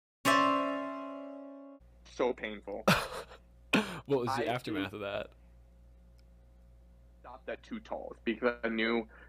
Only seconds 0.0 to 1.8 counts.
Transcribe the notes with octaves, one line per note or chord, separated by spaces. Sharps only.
C#4 C5 D5 E5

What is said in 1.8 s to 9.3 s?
so painful. what was the I aftermath of that? Stopped at two talls because I knew